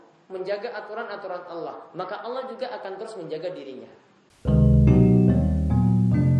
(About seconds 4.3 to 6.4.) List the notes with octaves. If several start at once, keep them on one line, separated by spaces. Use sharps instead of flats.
C#2 C3 D#3 G#3
B2 F#3 B3 D#4 G4
D#2 D#3 G3 C4
A#2 F#3 B3
F2 C3 F3 A3 D4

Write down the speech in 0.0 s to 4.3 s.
menjaga aturan-aturan Allah, maka Allah juga akan terus menjaga dirinya.